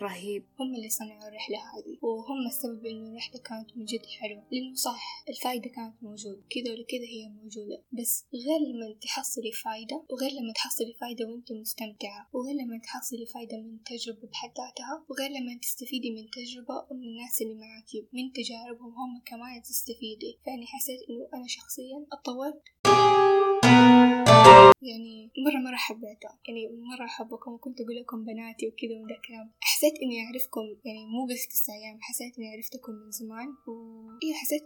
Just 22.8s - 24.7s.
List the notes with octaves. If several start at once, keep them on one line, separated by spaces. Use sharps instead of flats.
G4 G#4
B3 A#4
A3 D5
G3 C5 A#5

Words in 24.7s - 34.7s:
يعني مرة مرة حبيته يعني مرة أحبكم وكنت أقول لكم بناتي وكذا ومن ذا الكلام. حسيت إني أعرفكم يعني مو بس تسع أيام حسيت إني عرفتكم من زمان وإيه حسيت